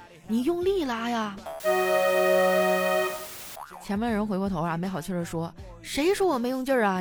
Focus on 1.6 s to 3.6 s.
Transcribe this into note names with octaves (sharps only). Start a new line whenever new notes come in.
F#3 D#5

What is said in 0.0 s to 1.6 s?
你用力拉呀。